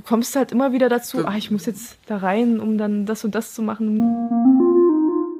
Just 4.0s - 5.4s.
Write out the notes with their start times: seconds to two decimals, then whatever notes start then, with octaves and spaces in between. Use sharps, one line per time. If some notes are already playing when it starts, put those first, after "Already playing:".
Already playing: A#3
4.30 A#3
4.45 C4
4.60 F4
4.74 F4
4.89 D#4
5.08 F4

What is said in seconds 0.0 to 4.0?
kommst halt immer wieder dazu, ah, ich muss jetzt da rein, um dann das und das zu machen, um